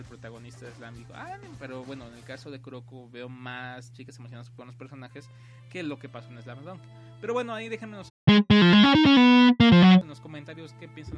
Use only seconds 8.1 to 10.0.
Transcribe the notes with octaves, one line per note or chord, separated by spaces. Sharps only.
G#3
G#3
F3
G#3
C#4
D#4
C#4
B3
A#3
F3
F#3